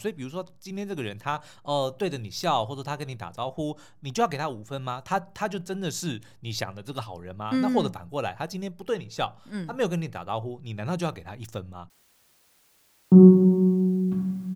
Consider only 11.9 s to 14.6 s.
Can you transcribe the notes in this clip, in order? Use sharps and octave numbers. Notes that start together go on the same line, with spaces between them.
F#3